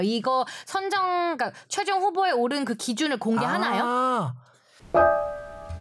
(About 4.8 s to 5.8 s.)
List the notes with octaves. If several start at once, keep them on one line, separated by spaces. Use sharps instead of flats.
D5 E5 G#5 D#6 G6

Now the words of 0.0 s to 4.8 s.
이거 선정 그러니까 최종 후보에 오른 그 기준을 공개하나요? 아.